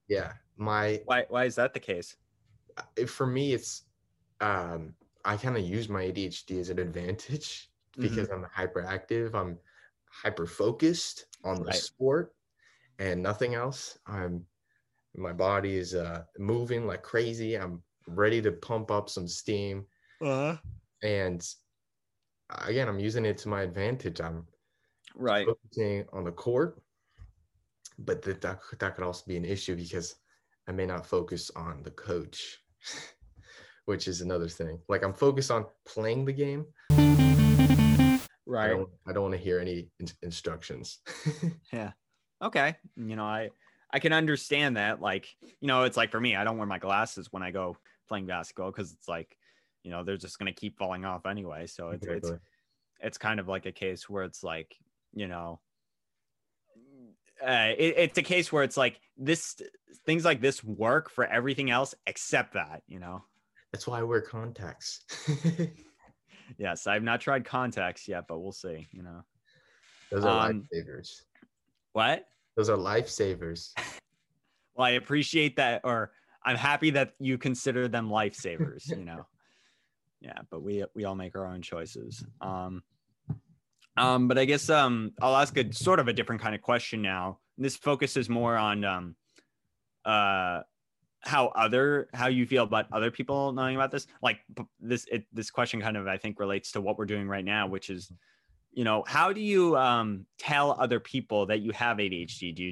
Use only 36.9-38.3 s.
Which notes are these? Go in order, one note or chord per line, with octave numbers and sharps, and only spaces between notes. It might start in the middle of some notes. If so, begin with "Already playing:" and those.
Already playing: E2 D3
D4
C4
A3
C4
C4
A3
C4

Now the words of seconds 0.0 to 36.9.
Yeah, my Why, why is that the case? for me, it's um I kind of use my ADHD as an advantage because I'm hyperactive. I'm hyper focused on the Right. sport and nothing else. I'm my body is uh moving like crazy. I'm ready to pump up some steam Uh, and again i'm using it to my advantage i'm right. focusing on the court but that, that that could also be an issue because i may not focus on the coach which is another thing like i'm focused on playing the game i